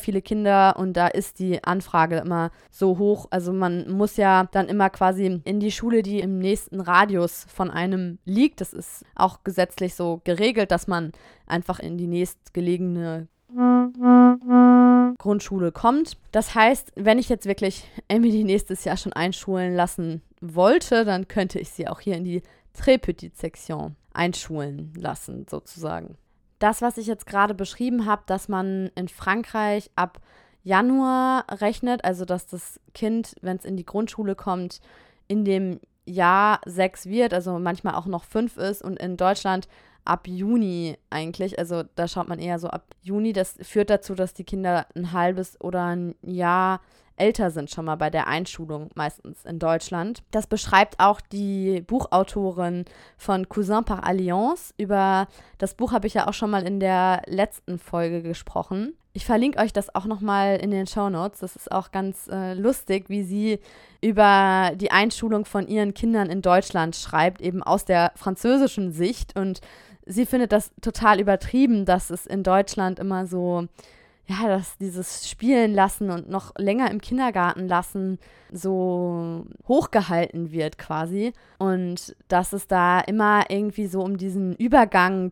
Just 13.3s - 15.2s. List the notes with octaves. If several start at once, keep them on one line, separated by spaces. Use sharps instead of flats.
B3
B3
B3